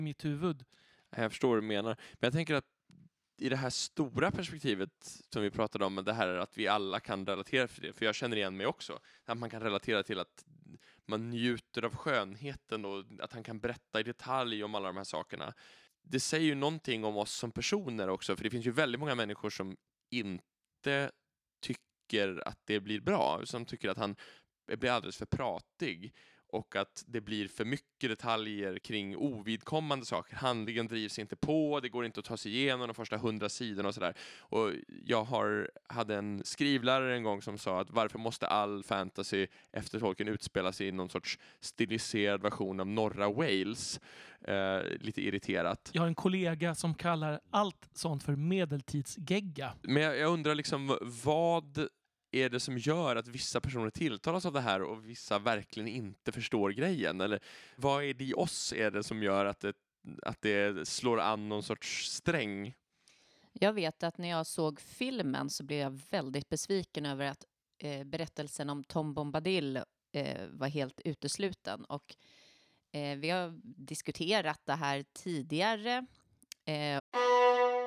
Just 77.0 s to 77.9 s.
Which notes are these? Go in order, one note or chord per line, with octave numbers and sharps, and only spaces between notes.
B3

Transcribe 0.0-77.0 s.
mitt huvud. Jag förstår vad du menar. Men jag tänker att i det här stora perspektivet som vi pratade om, det här är att vi alla kan relatera till det, för jag känner igen mig också, att man kan relatera till att man njuter av skönheten och att han kan berätta i detalj om alla de här sakerna. Det säger ju någonting om oss som personer också, för det finns ju väldigt många människor som inte tycker att det blir bra, som tycker att han blir alldeles för pratig och att det blir för mycket detaljer kring ovidkommande saker. Handlingen drivs inte på, det går inte att ta sig igenom de första hundra sidorna och sådär. Och jag har, hade en skrivlärare en gång som sa att varför måste all fantasy efter Tolkien utspela sig i någon sorts stiliserad version av norra Wales? Eh, lite irriterat. Jag har en kollega som kallar allt sånt för medeltidsgegga. Men jag, jag undrar liksom vad är det som gör att vissa personer tilltalas av det här och vissa verkligen inte förstår grejen? Eller vad är det i oss är det som gör att det, att det slår an någon sorts sträng? Jag vet att när jag såg filmen så blev jag väldigt besviken över att eh, berättelsen om Tom Bombadil eh, var helt utesluten. Och, eh, vi har diskuterat det här tidigare eh,